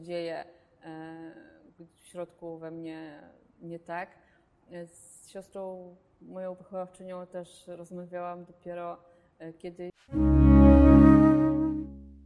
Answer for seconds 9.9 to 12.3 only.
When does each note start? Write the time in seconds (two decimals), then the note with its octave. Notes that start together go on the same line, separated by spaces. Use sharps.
10.14 C#2 C#4 D#4